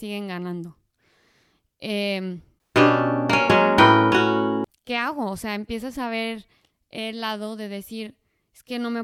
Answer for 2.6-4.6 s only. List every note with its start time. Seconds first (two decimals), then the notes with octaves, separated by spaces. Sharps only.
2.76 B2 C#4 D4 G4
3.29 A#3 C#4
3.50 F#3 G#3 C#4
3.78 A2 A#4 B4 G5
4.12 C#4 F#4